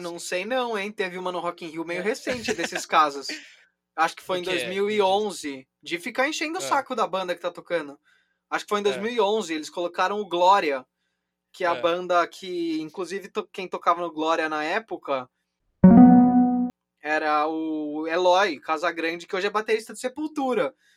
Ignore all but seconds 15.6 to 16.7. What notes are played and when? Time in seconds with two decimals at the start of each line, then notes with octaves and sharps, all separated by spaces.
15.84 F#3
15.90 A#3
15.97 B3